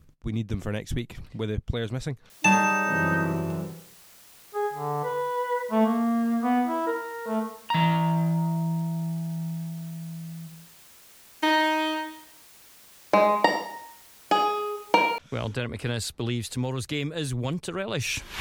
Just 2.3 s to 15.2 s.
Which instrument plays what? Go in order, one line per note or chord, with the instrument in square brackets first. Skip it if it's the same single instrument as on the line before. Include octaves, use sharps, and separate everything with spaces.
[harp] G3 G#4 C#5 [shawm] D#4 [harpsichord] A5
[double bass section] F#2 C3 E3
[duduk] G#4
D3
B4
A3
A#3
B3
E4
A#4
A3
[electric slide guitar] E3 A#5
[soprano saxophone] D#4
[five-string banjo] G#3
A#5
G#4
A#4